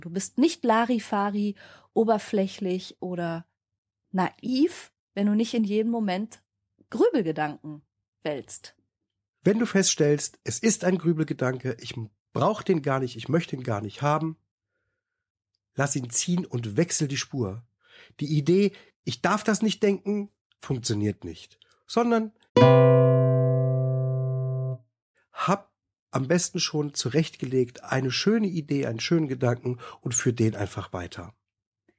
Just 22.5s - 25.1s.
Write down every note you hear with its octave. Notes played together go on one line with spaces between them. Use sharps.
C3 B4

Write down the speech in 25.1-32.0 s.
hab am besten schon zurechtgelegt eine schöne Idee, einen schönen Gedanken und führ den einfach weiter.